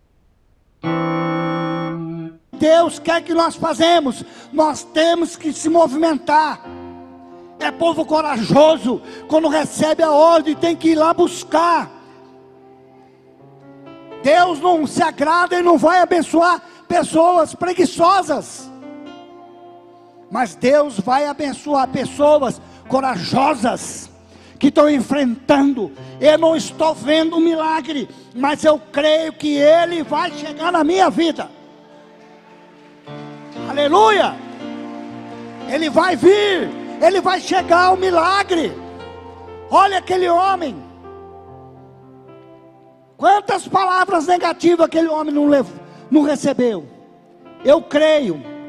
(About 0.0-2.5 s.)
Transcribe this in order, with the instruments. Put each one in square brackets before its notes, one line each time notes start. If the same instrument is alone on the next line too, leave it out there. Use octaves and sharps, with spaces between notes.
[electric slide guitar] E3 [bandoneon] C4 D4 C#6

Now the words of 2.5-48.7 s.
Deus quer que nós fazemos. Nós temos que se movimentar. É povo corajoso. Quando recebe a ordem, tem que ir lá buscar. Deus não se agrada e não vai abençoar pessoas preguiçosas. Mas Deus vai abençoar pessoas corajosas que estão enfrentando. Eu não estou vendo um milagre, mas eu creio que ele vai chegar na minha vida. Aleluia! Ele vai vir, ele vai chegar o milagre. Olha aquele homem Quantas palavras negativas aquele homem não, levou, não recebeu? Eu creio